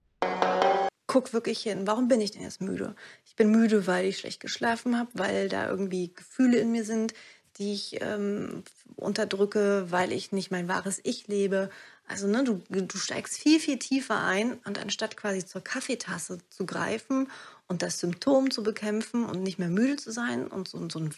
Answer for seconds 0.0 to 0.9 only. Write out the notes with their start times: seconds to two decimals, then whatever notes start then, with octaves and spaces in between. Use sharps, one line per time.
0.22 F#3 D5
0.34 C#5
0.42 F#3 B4
0.59 D5
0.62 G3 C#5